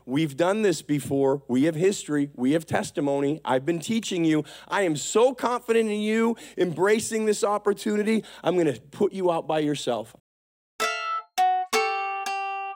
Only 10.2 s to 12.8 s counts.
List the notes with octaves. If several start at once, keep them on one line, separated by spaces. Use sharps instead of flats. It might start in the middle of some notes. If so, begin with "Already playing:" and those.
A4 E5 F5
F#4
G4 A4 C#6
G4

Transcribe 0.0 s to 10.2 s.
We've done this before. We have history. We have testimony. I've been teaching you. I am so confident in you embracing this opportunity. I'm going to put you out by yourself.